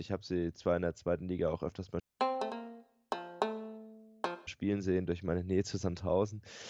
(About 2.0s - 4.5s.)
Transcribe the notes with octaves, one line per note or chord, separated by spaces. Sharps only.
C4
A3
A#3
F3
A3
F3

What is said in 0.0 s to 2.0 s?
Ich habe sie zwar in der zweiten Liga auch öfters mal